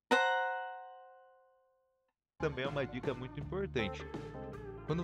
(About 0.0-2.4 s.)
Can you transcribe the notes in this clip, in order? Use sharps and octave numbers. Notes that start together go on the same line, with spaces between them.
C5 F#5 A#5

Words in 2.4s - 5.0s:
também é uma dica muito importante. Quando